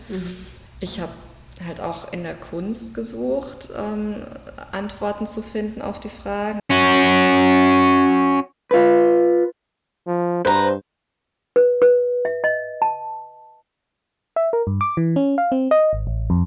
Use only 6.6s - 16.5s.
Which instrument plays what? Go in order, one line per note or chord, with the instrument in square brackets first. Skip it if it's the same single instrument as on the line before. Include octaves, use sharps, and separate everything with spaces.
[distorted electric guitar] C#4 F#4
[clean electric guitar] F4 B4
[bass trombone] F3
[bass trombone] G2 [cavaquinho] B4 A#5 [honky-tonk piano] C5
[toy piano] B4
B4
E5
D#5
A5
[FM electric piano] E5
A#4
G2
D6
E3
C#4
F5
C4
D#5
G#1
A1
F2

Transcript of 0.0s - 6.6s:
Mhm. Ich habe halt auch in der Kunst gesucht, ähm, Antworten zu finden auf die Fragen.